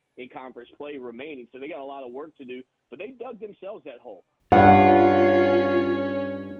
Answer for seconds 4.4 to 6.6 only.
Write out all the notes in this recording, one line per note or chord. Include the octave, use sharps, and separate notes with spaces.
G2 C#4 F4 F#5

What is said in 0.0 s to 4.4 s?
in conference play remaining. So they got a lot of work to do. but they dug themselves that hole.